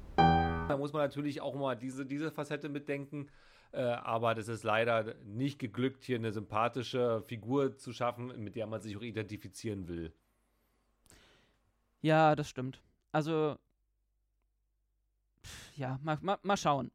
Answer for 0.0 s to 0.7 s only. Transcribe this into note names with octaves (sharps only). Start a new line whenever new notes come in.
E2 G5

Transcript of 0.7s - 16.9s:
Da muss man natürlich auch mal diese, diese Facette mitdenken. Äh, aber das ist leider nicht geglückt, hier eine sympathische Figur zu schaffen, mit der man sich auch identifizieren will. Ja, das stimmt. Also, pff, ja, mal, mal, mal schauen.